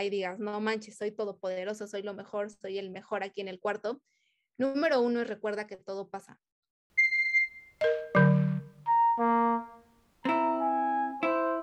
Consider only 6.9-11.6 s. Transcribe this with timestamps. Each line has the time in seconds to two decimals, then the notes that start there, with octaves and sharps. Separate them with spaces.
6.97 C7
7.81 A#4 D#5
8.15 D3 F#3
8.88 A#5
9.18 A#3
10.25 C4 E4 A#5
10.61 G#5
11.23 E4 C5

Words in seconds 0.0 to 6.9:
y digas, no manches, soy todopoderoso, soy lo mejor, soy el mejor aquí en el cuarto. Número uno es recuerda que todo pasa.